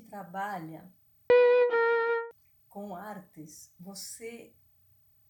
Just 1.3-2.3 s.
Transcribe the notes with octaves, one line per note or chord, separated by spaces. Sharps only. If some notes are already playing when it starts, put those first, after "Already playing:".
Already playing: B4
A#4